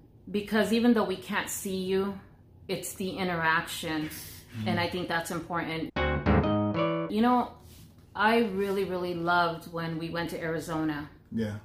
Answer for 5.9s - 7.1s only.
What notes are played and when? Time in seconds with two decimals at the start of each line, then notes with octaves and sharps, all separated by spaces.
5.96 D2 C4 F#4 F#5 G#5
6.26 D#2 G#2 D3 G3 G#3 C4
6.44 G#2 D#5
6.74 E3 C#5 D5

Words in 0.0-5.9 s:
because even though we can't see you, it's the interaction. And I think that's important.